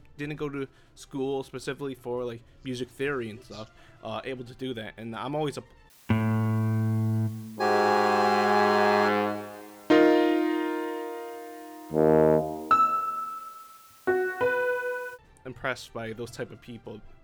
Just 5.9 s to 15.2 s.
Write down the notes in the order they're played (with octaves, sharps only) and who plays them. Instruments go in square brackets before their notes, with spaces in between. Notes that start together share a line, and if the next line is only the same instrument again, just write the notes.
[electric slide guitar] A2
[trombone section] G#2 G#3 [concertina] F#4 G4 G#5
[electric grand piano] D#4 F4 A#4
[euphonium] D#2
[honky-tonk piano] E6
F#4
B4